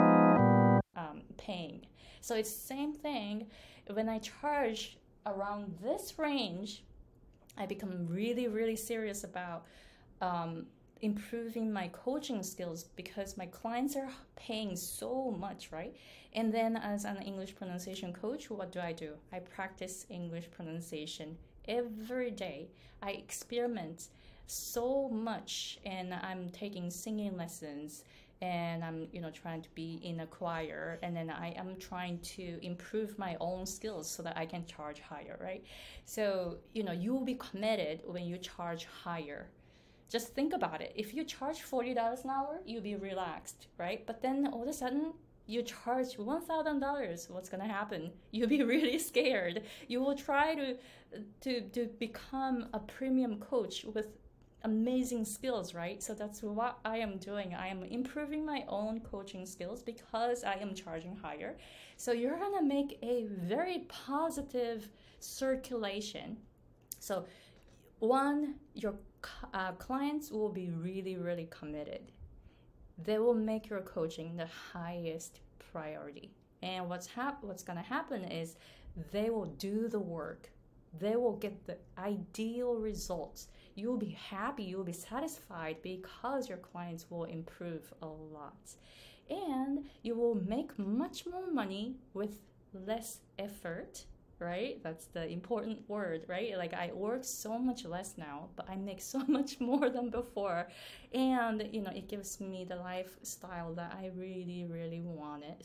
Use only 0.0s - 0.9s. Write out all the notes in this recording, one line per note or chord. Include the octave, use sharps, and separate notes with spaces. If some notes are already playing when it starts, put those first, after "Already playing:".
Already playing: F3 G#3 B3 D#4
A#2 G3 B3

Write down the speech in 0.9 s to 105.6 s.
um, paying. So it's the same thing when I charge around this range, I become really, really serious about. Um, improving my coaching skills because my clients are paying so much, right? And then as an English pronunciation coach, what do I do? I practice English pronunciation every day. I experiment so much and I'm taking singing lessons and I'm you know trying to be in a choir and then I am trying to improve my own skills so that I can charge higher, right? So, you know, you will be committed when you charge higher just think about it. If you charge $40 an hour, you'll be relaxed, right? But then all of a sudden, you charge $1,000, what's going to happen? You'll be really scared. You will try to, to, to become a premium coach with amazing skills, right? So that's what I am doing. I am improving my own coaching skills because I am charging higher. So you're going to make a very positive circulation. So one, your uh, clients will be really, really committed. They will make your coaching the highest priority. And what's hap- what's gonna happen is they will do the work. They will get the ideal results. You'll be happy, you'll be satisfied because your clients will improve a lot. And you will make much more money with less effort right? That's the important word, right? Like I work so much less now, but I make so much more than before. And, you know, it gives me the lifestyle that I really, really wanted.